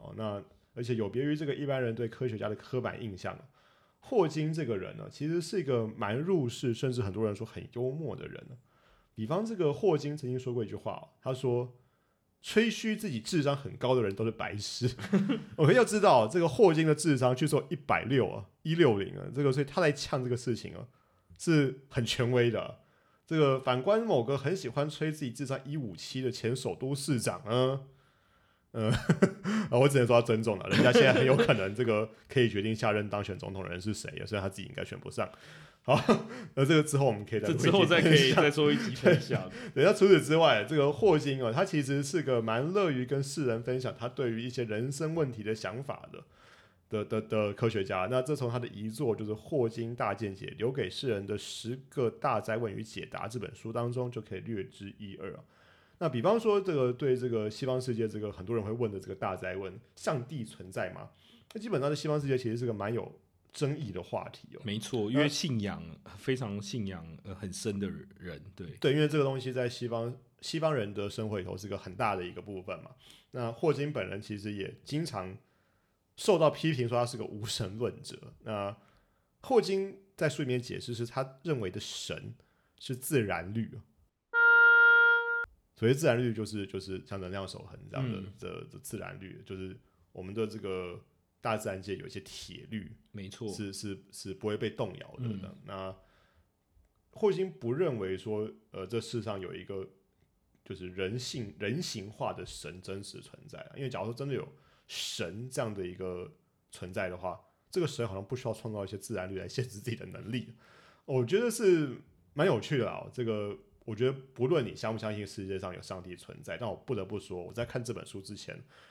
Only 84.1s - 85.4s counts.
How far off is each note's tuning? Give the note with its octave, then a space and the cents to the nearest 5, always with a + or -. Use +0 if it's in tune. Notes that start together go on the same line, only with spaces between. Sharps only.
A#4 +10